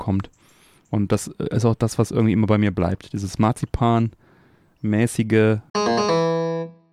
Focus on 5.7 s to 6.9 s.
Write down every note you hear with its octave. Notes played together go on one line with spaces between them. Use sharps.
G#3
A#2
G#3
E3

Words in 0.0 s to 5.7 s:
kommt. Und das ist auch das, was irgendwie immer bei mir bleibt. Dieses Marzipan, mäßige,